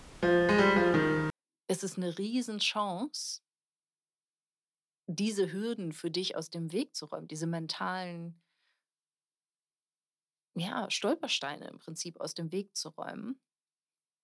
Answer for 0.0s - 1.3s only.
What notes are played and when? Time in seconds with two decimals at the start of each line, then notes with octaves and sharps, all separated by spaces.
0.23 F3
0.49 G#3
0.58 G3
0.76 F3
0.94 D#3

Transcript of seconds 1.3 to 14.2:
ist es eine Riesenchance, diese Hürden für dich aus dem Weg zu räumen, diese mentalen ja, Stolpersteine im Prinzip aus dem Weg zu räumen,